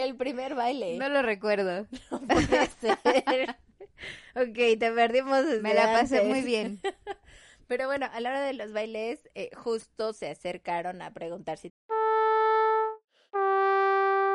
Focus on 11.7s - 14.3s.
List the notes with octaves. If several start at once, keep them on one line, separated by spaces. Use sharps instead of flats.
A4
G4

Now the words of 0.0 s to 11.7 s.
El primer baile. No lo recuerdo. No puede ser. ok, te perdimos. desde Me la pasé antes. muy bien. Pero bueno, a la hora de los bailes, eh, justo se acercaron a preguntar si